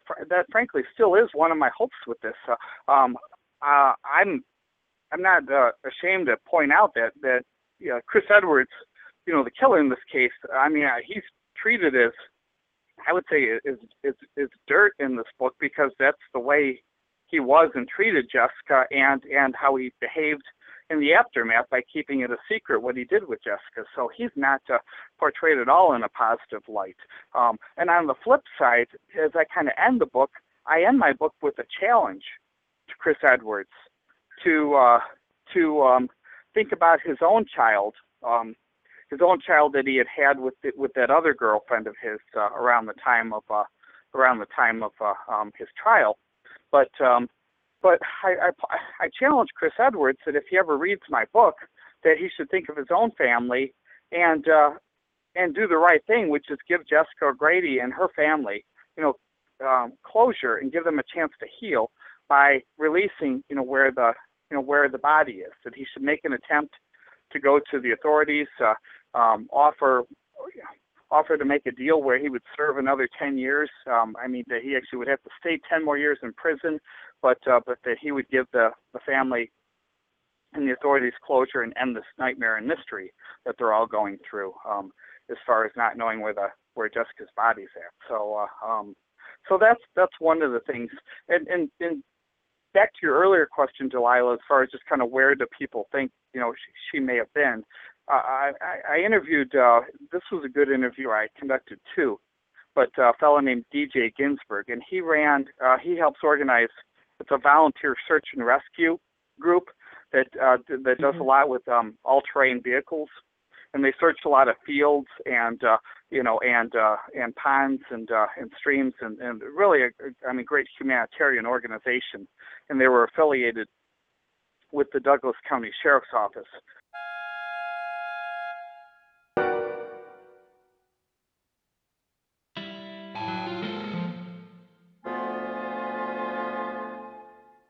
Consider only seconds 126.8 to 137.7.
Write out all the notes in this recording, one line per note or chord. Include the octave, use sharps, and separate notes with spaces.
F5 G#5
F#4 A#4 B4 D5 F#5 G5
G3 E4
A2 G5 A5
F#3
F4
G#3 A#3 A4 A#4 C5
F3
D2 F3 A3 B3 F4 G#5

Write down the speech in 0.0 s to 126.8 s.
that frankly still is one of my hopes with this. Uh, um, uh, I'm I'm not uh, ashamed to point out that that you know, Chris Edwards, you know, the killer in this case. I mean, uh, he's treated as I would say is is is dirt in this book because that's the way he was and treated Jessica and and how he behaved in the aftermath by keeping it a secret what he did with Jessica. So he's not uh, portrayed at all in a positive light. Um, and on the flip side, as I kind of end the book, I end my book with a challenge to Chris Edwards to uh, to um, think about his own child um, his own child that he had had with the, with that other girlfriend of his uh, around the time of uh, around the time of uh, um, his trial. But um, but I, I I challenge Chris Edwards that if he ever reads my book, that he should think of his own family and uh, and do the right thing, which is give Jessica O'Grady and her family, you know, um, closure and give them a chance to heal by releasing, you know, where the you know where the body is. That he should make an attempt to go to the authorities, uh, um, offer offer to make a deal where he would serve another 10 years. Um, I mean, that he actually would have to stay 10 more years in prison, but uh, but that he would give the the family and the authorities closure and end this nightmare and mystery that they're all going through, um, as far as not knowing where the where Jessica's body's at. So uh, um, so that's that's one of the things. And and and back to your earlier question, Delilah, as far as just kind of where do people think you know she, she may have been. Uh, I, I interviewed. Uh, this was a good interview I conducted too, but uh, a fellow named DJ Ginsburg, and he ran. Uh, he helps organize. It's a volunteer search and rescue group that uh, that does mm-hmm. a lot with um, all-terrain vehicles, and they searched a lot of fields and uh, you know and uh, and ponds and uh, and streams and, and really a, I mean great humanitarian organization, and they were affiliated with the Douglas County Sheriff's Office.